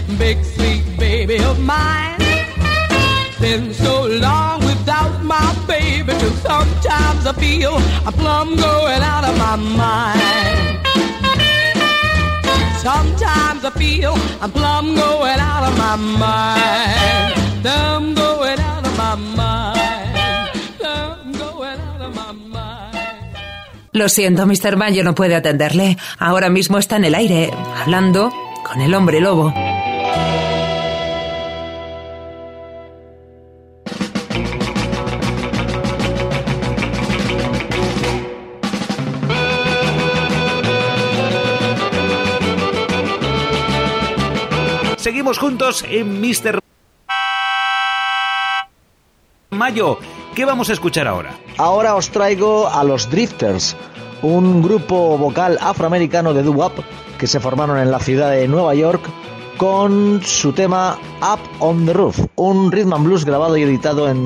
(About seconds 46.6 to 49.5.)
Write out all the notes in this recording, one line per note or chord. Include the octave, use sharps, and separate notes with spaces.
G5 B5 C#6 E6